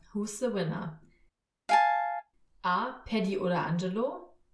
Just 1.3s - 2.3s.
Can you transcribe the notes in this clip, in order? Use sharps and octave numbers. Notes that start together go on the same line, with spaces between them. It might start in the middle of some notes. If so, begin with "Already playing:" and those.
F5 G#5 A5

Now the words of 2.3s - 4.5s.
A. Paddy oder Angelo?